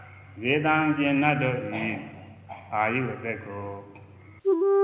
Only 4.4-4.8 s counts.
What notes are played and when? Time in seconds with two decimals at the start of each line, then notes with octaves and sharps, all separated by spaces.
4.45 G4
4.52 E4
4.61 G4